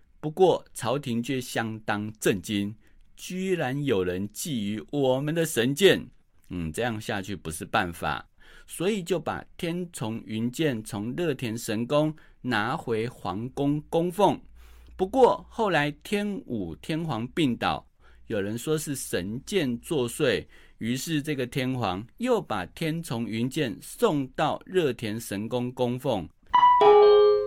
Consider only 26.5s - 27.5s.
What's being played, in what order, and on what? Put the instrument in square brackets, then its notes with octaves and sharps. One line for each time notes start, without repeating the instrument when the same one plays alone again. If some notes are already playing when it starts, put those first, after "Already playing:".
[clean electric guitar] B5
[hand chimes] G#4 [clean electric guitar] E5 G5 G#5
[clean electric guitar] C5